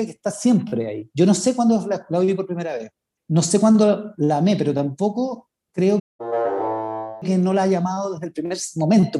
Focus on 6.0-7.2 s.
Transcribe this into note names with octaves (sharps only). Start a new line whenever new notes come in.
A#2
A#2
G2
A2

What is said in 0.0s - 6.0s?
que está siempre ahí. Yo no sé cuándo la, la, oí por primera vez, no sé cuándo la amé, pero tampoco creo